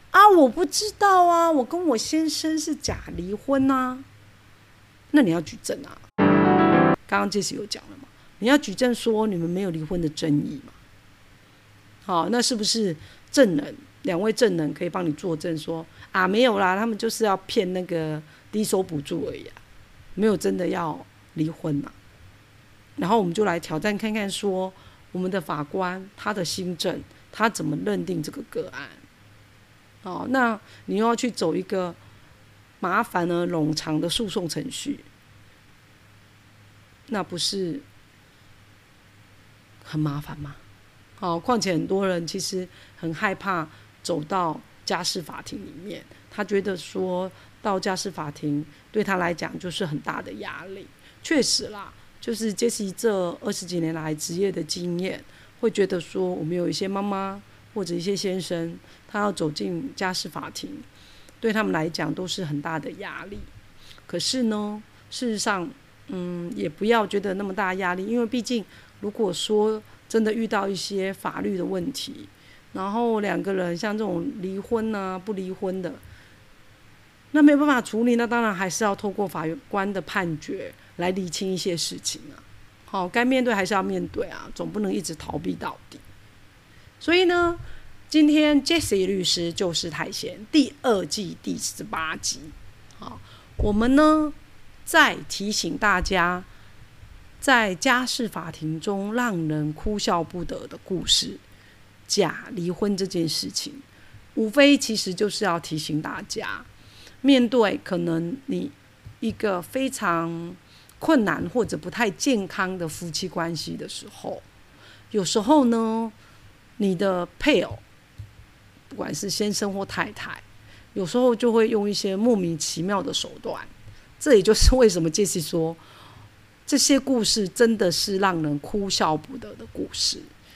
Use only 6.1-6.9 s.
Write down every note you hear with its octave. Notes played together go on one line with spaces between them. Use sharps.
G1 G2 E3 G3 A3
E4
F#4
E4
E3 G3 C4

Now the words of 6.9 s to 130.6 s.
刚刚这次有讲了嘛？你要举证说你们没有离婚的争议嘛？好，那是不是证人？两位证人可以帮你作证说啊，没有啦，他们就是要骗那个低收补助而已啊，没有真的要离婚嘛。然后我们就来挑战看看，说我们的法官他的新政他怎么认定这个个案？哦，那你又要去走一个麻烦而冗长的诉讼程序，那不是很麻烦吗？哦，况且很多人其实很害怕。走到家事法庭里面，他觉得说到家事法庭对他来讲就是很大的压力。确实啦，就是杰西这二十几年来职业的经验，会觉得说我们有一些妈妈或者一些先生，他要走进家事法庭，对他们来讲都是很大的压力。可是呢，事实上，嗯，也不要觉得那么大压力，因为毕竟如果说真的遇到一些法律的问题。然后两个人像这种离婚啊、不离婚的，那没有办法处理，那当然还是要透过法官的判决来理清一些事情啊。好，该面对还是要面对啊，总不能一直逃避到底。所以呢，今天 Jesse 律师就是太闲第二季第十八集。好，我们呢再提醒大家，在家事法庭中让人哭笑不得的故事。假离婚这件事情，无非其实就是要提醒大家，面对可能你一个非常困难或者不太健康的夫妻关系的时候，有时候呢，你的配偶，不管是先生或太太，有时候就会用一些莫名其妙的手段。这也就是为什么杰西说，这些故事真的是让人哭笑不得的故事。